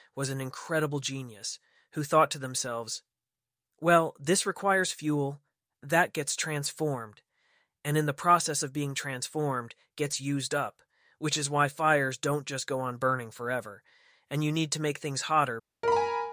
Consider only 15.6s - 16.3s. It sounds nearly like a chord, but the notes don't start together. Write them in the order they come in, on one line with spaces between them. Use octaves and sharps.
A#4 B5 A#5 G#5